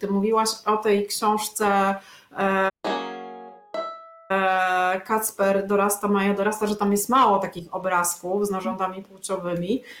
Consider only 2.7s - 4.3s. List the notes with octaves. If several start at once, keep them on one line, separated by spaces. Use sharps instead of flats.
F#3 A#3 C#4 G#4
E5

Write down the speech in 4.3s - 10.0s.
Kacper dorasta, Maja dorasta, że tam jest mało takich obrazków z narządami płciowymi,